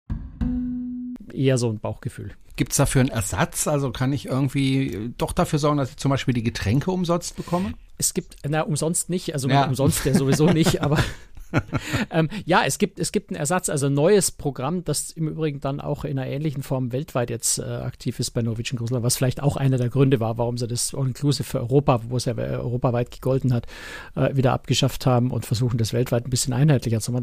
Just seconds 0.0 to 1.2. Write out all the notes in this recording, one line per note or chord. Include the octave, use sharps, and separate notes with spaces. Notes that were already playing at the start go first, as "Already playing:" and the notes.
C4
B3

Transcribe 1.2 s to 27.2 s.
eher so ein Bauchgefühl. Gibt es dafür einen Ersatz? Also kann ich irgendwie doch dafür sorgen, dass ich zum Beispiel die Getränke umsonst bekomme? Es gibt, na, umsonst nicht, also ja. umsonst ja sowieso nicht, aber ähm, ja, es gibt, es gibt einen Ersatz, also ein neues Programm, das im Übrigen dann auch in einer ähnlichen Form weltweit jetzt äh, aktiv ist bei Norwegian Cruise Line, was vielleicht auch einer der Gründe war, warum sie das All-Inclusive für Europa, wo es ja europaweit gegolten hat, äh, wieder abgeschafft haben und versuchen, das weltweit ein bisschen einheitlicher zu machen.